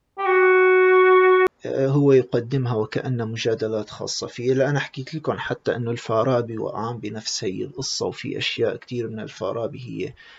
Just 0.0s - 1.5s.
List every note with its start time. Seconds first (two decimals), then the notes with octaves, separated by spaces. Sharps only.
0.18 G4
0.26 F#4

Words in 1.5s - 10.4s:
هو يقدمها وكأن مجادلات خاصة فيه. لأنا حكيت لكم حتى أنه الفارابي وقعان بنفس هي القصة وفي أشياء كثير من الفارابي هي